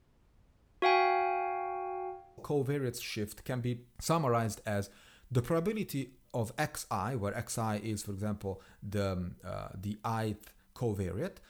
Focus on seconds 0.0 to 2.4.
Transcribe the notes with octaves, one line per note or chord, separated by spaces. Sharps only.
F#4 F5 G5 G#5